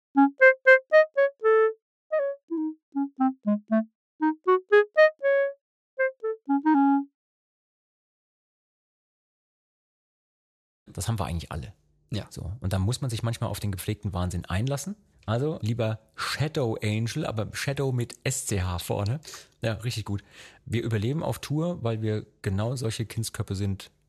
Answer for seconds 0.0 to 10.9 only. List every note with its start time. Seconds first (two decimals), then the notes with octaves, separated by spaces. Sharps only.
0.17 C#4
0.42 C5
0.67 C5
0.93 D#5
1.17 C#5
1.44 A4
2.12 D#5
2.20 C#5
2.51 E4
2.57 D#4
2.96 C#4
3.20 C4
3.46 G#3
3.71 A3
4.22 D#4
4.47 F#4
4.72 G#4
4.98 D#5
5.23 C#5
5.99 C5
6.24 A4
6.49 C#4
6.66 D#4
6.75 C#4